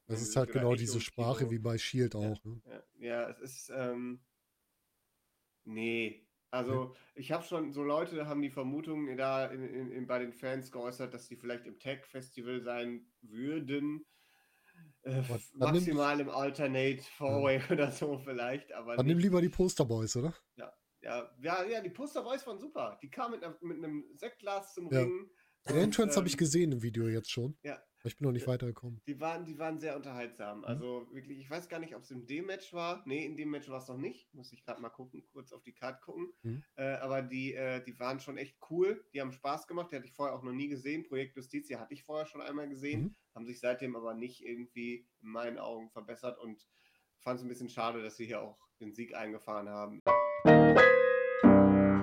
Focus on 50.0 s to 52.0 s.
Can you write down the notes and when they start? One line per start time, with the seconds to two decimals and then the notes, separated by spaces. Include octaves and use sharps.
50.07 D5 B5 C#6
50.45 D#1 D#3 A#3 D#5 F5 A#6
50.75 B4 C5 D#6 G#6 B6
51.43 C2 G2